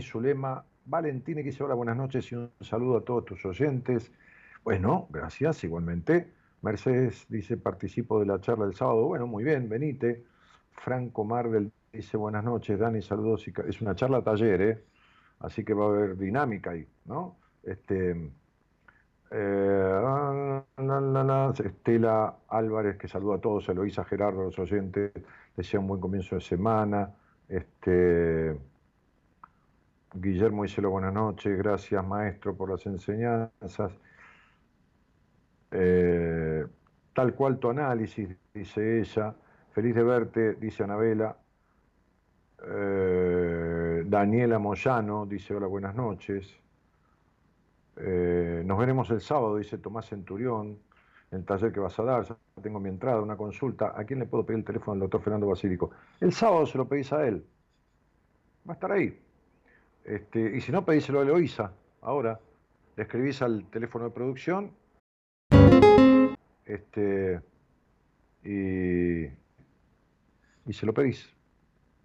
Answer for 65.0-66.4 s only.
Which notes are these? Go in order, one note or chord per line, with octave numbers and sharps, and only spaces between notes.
D2 G2 C#4 B4
C4 F4
G#4
C4